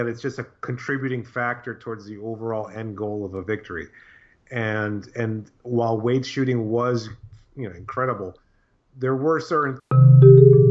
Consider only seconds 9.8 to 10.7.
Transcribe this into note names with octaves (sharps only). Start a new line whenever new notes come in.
C3 D#3
C3 D#3 G4
G#4
A#2 F3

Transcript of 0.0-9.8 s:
that it's just a contributing factor towards the overall end goal of a victory. And and while Wade's shooting was, you know, incredible, there were certain